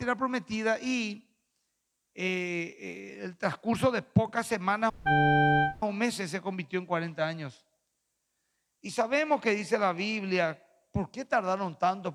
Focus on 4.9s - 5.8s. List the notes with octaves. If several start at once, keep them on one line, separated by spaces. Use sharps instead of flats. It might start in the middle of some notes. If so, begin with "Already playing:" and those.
D3 G5